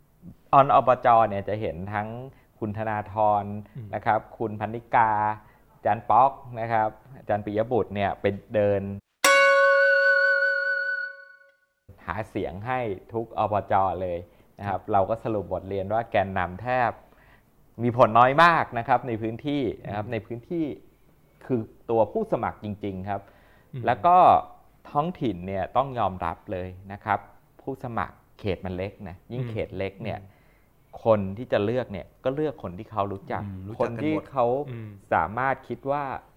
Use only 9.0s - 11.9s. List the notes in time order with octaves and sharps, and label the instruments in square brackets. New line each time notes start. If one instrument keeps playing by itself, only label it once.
[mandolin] C#5 [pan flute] F#6